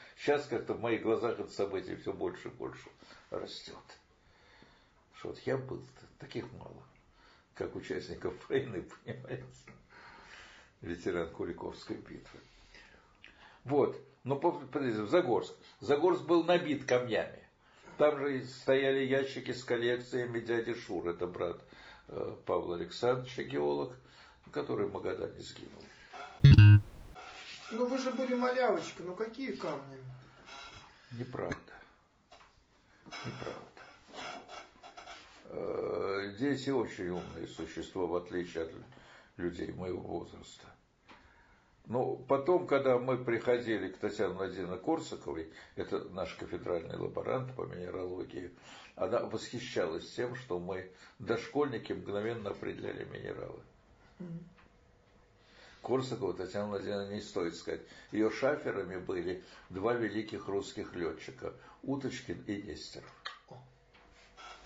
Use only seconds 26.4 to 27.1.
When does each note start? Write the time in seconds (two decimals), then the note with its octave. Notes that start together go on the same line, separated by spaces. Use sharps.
26.44 C#3
26.51 F#2
26.58 G#2